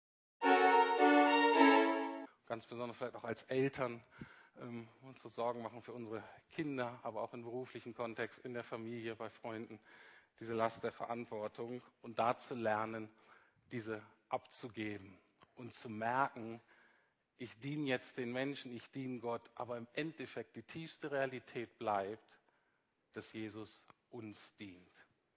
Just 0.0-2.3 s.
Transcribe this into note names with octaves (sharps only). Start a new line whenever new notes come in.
C#4 F#4 A4 A#4 A#5
A#4 A#5
D4 F#4 A4
A#4 A#5
C#4 E4 A4